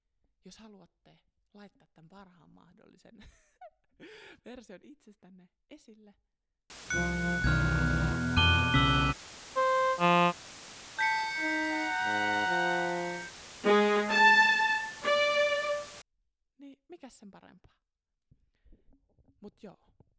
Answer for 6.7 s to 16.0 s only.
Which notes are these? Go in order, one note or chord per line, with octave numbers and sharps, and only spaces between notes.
C2 F3 F#6 C#7
B1 E2 B2 D#3 F6 G#6
F2 A5 D6 F#6 D#7 G7
B1 C#3 C#4 D6 E6 B6 F#7
C5
F3
A5 G6 B6 C#7
D#4 A#5
F#5
G#2
F3
G#3
A5
D5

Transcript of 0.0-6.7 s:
jos haluatte laittaa tämän parhaan mahdollisen version itsestänne esille,